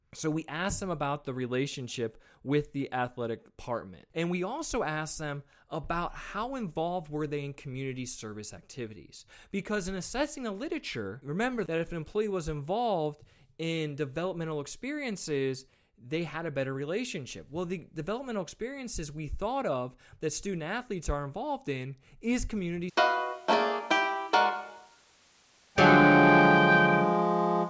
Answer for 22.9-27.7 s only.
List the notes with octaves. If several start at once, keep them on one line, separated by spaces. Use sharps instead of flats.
F#4 B4 D#5 F5
A3 A#3 D#4 G#4 D5
E4 G4
G#3 F#4 A#4 D5 F#5
D3 F3 F#3 G#3 G5